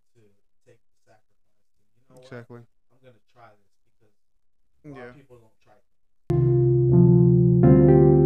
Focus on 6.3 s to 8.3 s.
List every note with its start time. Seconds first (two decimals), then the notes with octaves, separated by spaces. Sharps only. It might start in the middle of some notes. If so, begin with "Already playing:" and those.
Already playing: C2 C3 D#3 F4
6.89 D2 C3 F3
7.63 D2 D3 G3 C4 F4
7.88 G4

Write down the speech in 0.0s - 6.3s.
to take the sacrifice. To, you know exactly, what? I'm gonna try this because a lot yeah, of people don't try. things.